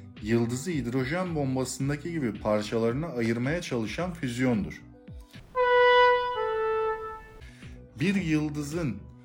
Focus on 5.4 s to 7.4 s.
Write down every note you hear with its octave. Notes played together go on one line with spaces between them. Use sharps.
B4
A4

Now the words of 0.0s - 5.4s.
yıldızı hidrojen bombasındaki gibi parçalarına ayırmaya çalışan füzyondur.